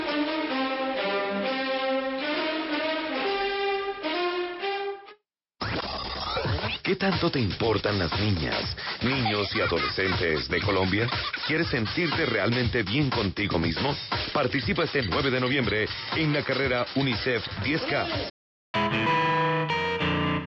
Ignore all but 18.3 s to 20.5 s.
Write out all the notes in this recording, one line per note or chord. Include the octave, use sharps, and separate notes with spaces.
G#3 E4
C#2 A2
D#3 B4
F2 A#4
F2 D3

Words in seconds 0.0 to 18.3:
Tanto te importan las niñas, niños y adolescentes de Colombia? ¿Quieres sentirte realmente bien contigo mismo? Participa este 9 de noviembre en la carrera UNICEF 10K